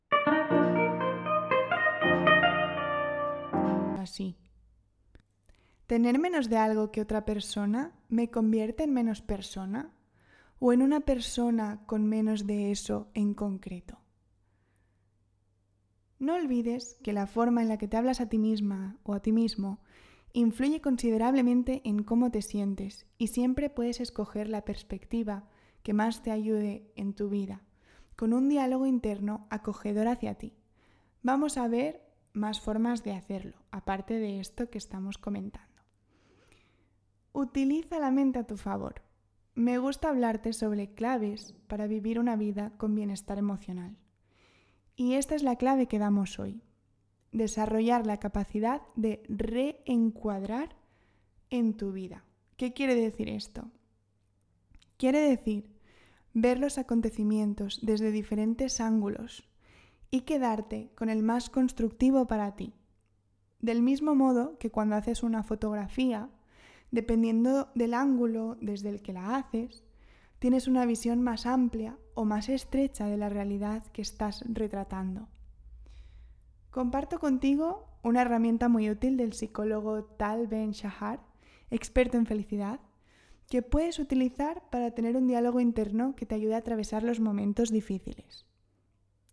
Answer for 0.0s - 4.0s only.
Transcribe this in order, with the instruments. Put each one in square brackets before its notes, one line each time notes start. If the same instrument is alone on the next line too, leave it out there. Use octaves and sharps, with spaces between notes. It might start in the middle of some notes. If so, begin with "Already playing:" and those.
[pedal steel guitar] D5
D4
D#4
[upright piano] A#2 F3 A#3 D#4 [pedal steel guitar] D4
[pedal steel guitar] A#4
C5
D#5
C5
F5
D#5
[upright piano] F2 D3 F3 C4 D#4 [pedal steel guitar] D#5
[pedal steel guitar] D#5
F5
D#5
D5
[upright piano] F2 D#3 G3 C4 D#4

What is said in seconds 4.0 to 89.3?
así? ¿Tener menos de algo que otra persona me convierte en menos persona? ¿O en una persona con menos de eso en concreto? No olvides que la forma en la que te hablas a ti misma o a ti mismo influye considerablemente en cómo te sientes y siempre puedes escoger la perspectiva que más te ayude en tu vida, con un diálogo interno acogedor hacia ti. Vamos a ver más formas de hacerlo, aparte de esto que estamos comentando. Utiliza la mente a tu favor. Me gusta hablarte sobre claves para vivir una vida con bienestar emocional. Y esta es la clave que damos hoy. Desarrollar la capacidad de reencuadrar en tu vida. ¿Qué quiere decir esto? Quiere decir ver los acontecimientos desde diferentes ángulos y quedarte con el más constructivo para ti. Del mismo modo que cuando haces una fotografía Dependiendo del ángulo desde el que la haces, tienes una visión más amplia o más estrecha de la realidad que estás retratando. Comparto contigo una herramienta muy útil del psicólogo Tal Ben Shahar, experto en felicidad, que puedes utilizar para tener un diálogo interno que te ayude a atravesar los momentos difíciles.